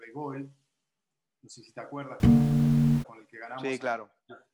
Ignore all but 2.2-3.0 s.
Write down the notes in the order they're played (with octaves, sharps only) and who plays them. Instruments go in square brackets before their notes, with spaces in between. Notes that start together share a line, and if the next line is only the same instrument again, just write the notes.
[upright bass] D3 A#3